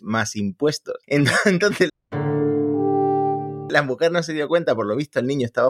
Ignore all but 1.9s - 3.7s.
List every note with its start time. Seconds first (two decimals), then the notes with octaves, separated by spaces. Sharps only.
2.12 A2 D3 A#3
2.75 G4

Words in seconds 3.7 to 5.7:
la mujer no se dio cuenta, por lo visto el niño estaba